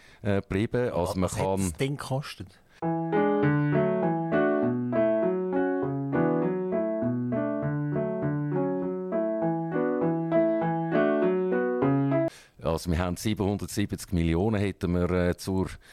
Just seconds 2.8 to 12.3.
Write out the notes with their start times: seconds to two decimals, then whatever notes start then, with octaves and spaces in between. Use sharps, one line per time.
2.82 E3
3.12 G#3 D4
3.43 D3
3.72 F#3 A3
4.02 E3
4.32 A3 D4 F#4
4.62 B2
4.92 A3 E4
5.22 F#3
5.53 C#4 F#4
5.82 C#3
6.12 E3 B3 D4 F#4
6.42 F#3
6.72 A3 E4
7.02 B2
7.32 A3 D4
7.62 D3
7.92 F#3 A3
8.22 D3
8.52 F#3 C#4
8.82 F#3
9.12 A3 E4
9.42 E3
9.72 B3 D4 F#4
10.01 E3
10.32 A3 E4
10.61 E3
10.92 A3 D4 F#4
11.22 F#3
11.52 B3 F#4
11.82 C#3
12.11 E4